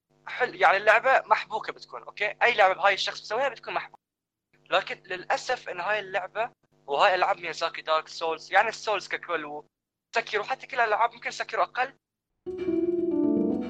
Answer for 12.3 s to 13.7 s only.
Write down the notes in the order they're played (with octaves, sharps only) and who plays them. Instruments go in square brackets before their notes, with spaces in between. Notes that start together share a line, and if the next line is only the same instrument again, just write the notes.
[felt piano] F#4
F#4
E4
F4
E4
E4
D4
A3
A#3
B3